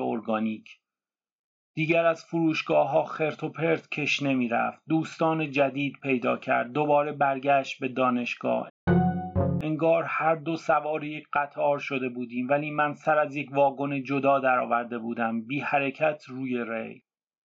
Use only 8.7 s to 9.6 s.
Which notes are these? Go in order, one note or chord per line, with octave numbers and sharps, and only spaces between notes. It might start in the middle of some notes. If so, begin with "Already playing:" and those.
F#2 C#3 F3 F#5
F#2 C#3 F3